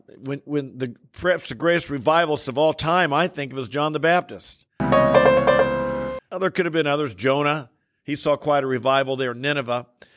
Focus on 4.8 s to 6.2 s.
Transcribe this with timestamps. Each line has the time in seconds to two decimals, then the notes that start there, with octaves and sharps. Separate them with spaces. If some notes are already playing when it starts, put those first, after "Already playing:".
Already playing: C#2 C3 E3 G3 B3
4.92 C#5 D#5
5.14 C5 D5
5.25 C5
5.37 C#5
5.47 C5 D5
5.59 C5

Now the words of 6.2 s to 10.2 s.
Now there could have been others. Jonah, he saw quite a revival there in Nineveh.